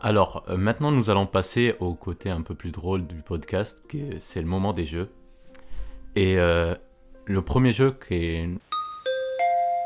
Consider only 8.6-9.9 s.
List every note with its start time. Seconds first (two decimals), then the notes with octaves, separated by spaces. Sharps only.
8.72 D#6
9.06 C5
9.39 F5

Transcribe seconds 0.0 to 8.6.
Alors, euh, maintenant, nous allons passer au côté un peu plus drôle du podcast, c'est le moment des jeux. Et le premier jeu que